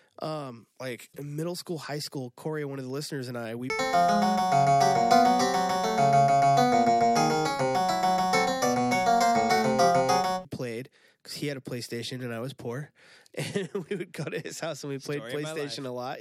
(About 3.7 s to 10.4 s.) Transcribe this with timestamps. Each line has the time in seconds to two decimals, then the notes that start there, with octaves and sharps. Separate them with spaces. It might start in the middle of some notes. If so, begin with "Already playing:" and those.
Already playing: A4
3.79 C4
3.93 F3
4.09 G#3
4.22 F#3
4.38 F#3
4.52 C#3
4.67 C#3
4.81 F#3 G4
4.95 A#2
5.11 B3 F4
5.25 F#3
5.39 C4 G4
5.54 F#3
5.69 F#3
5.84 A3
5.98 C#3
6.13 C#3
6.28 C#3
6.42 C#3
6.57 B3
6.72 A#2
6.87 A#2
7.01 A#2
7.16 D#3 G#4
7.30 D#3
7.45 C#4
7.60 C3
7.75 F#3
7.89 E4
8.03 F#3
8.18 F#3
8.33 C4 A4
8.47 C4
8.62 B2 D5
8.76 B2
8.91 F#3 C#5
9.06 A#3
9.21 A#3 C5
9.35 A2
9.50 A3 F#4
9.64 C3
9.79 F3 G4
9.95 C3
10.09 F#3 G#4
10.24 F#3